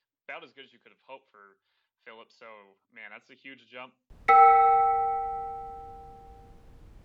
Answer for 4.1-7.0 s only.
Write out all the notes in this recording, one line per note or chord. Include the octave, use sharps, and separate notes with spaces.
A#4 G5 E6 B6 C#7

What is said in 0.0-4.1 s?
about as good as you could have hoped for Philip. So, man, that's a huge jump.